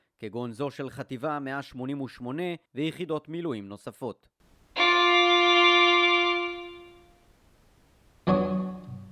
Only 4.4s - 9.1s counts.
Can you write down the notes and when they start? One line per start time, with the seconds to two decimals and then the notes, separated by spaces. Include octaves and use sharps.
4.76 F4 D6
8.27 E2 F#3 D4 C#5 C#6 D#6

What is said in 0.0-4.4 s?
כגון זו של חטיבה 188 ויחידות מילואים נוספות.